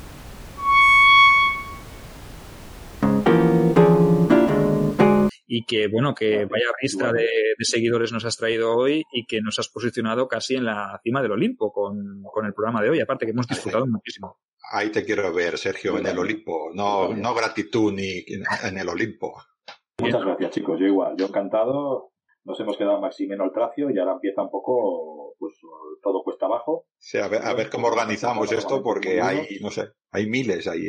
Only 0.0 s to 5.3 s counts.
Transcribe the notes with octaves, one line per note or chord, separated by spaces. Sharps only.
C#6
G#2 C#3
E3 F3 A#3 B3 C#4 G4
D3 E3 F3 C#4 G#4 D5
A#3 D4 E4 F4 G4
D#2 B2 D3 G#3
G#2 D3 G#3 F#4 G#4 D5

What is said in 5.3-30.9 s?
y que, bueno, que vaya vista de, de, seguidores nos has traído hoy y que nos has posicionado casi en la cima del Olimpo con, con el programa de hoy. Aparte que hemos disfrutado muchísimo. Ahí te quiero ver, Sergio, en el Olimpo. No, no gratitud ni en el Olimpo. Muchas gracias, chicos. Yo igual. Yo encantado nos hemos quedado Maximeno al tracio y ahora empieza un poco, pues todo cuesta abajo. Sí, a ver, a ver cómo organizamos esto porque hay, no sé, hay miles ahí,